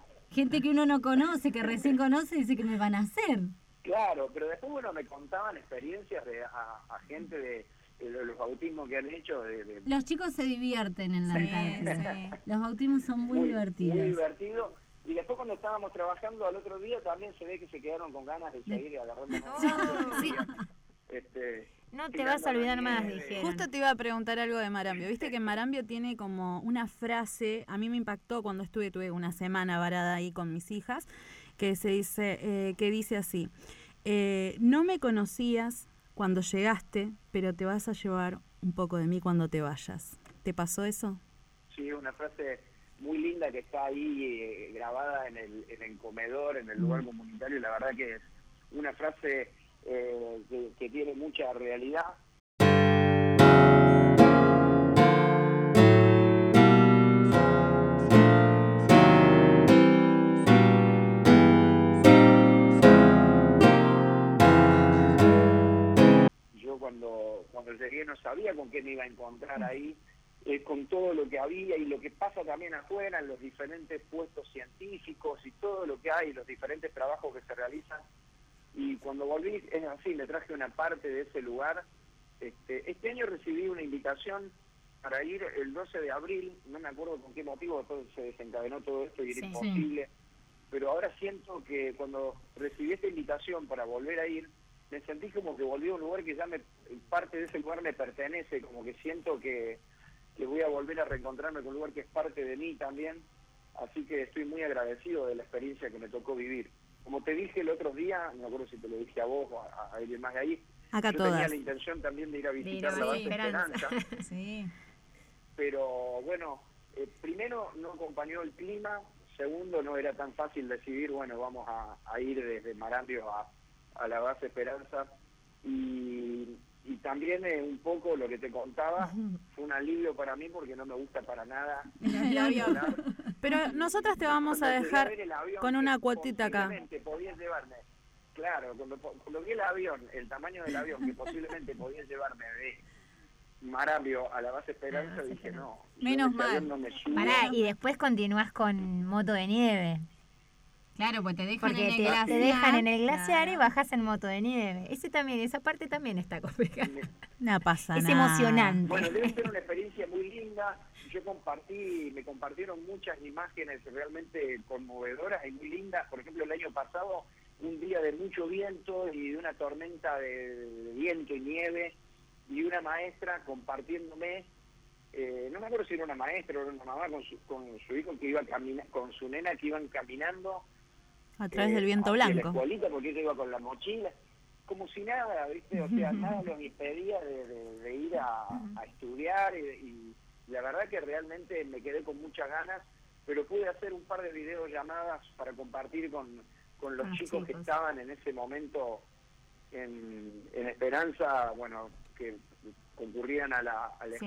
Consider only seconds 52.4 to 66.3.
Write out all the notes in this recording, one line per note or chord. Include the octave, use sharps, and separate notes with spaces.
G2 D3 G3
E2 C#3 F#3
E2 C#3 F3 A#3 C#4
D3 F3 A#3
A2 F#3 A3
B2 G3 A#3
E2 C#3 F3
A#2 F3 A3 D4
E2 C3 D#3 F#3 A#3
E3 G3 C4
A#2 G3 B3 D4 F#4
G2 E3 G#3 B3
A#2 G3 C4 D#4 G4
E2 C#3 F3 G#3 C4
C3 F3 A#3 D#4 G4
F2 C#3 E3
G2 E3 G#3
C#3 E3 G#3 C4